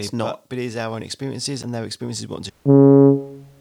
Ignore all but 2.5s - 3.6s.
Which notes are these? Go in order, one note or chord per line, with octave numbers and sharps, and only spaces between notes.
C#3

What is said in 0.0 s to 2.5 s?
It's not but, but it is our own experiences, and their experiences we want to